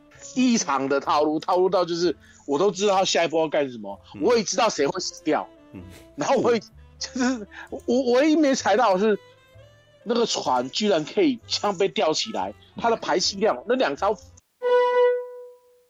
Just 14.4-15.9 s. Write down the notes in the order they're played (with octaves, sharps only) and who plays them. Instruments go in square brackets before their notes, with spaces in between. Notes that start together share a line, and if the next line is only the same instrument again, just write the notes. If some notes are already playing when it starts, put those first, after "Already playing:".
[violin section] B4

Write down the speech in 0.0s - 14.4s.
异常的套路，套路到就是我都知道他下一步要干什么，嗯、我也知道谁会死掉，嗯，然后我会就是我唯一没猜到的是。那个船居然可以这样被吊起来，它的排气量，那两艘